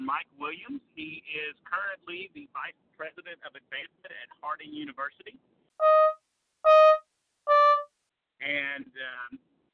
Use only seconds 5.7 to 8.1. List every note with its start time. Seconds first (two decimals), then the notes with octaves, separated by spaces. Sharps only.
5.81 D#5
6.66 D#5
7.49 D5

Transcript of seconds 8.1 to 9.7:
And, um,